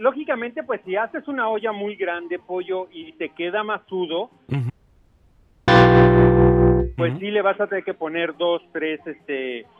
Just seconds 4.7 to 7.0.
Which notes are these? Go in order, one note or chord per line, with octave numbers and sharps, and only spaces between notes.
B1 F4 G4 B4 G6 A6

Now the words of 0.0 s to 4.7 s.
Lógicamente, pues si haces una olla muy grande, pollo, y te queda masudo, Ujú.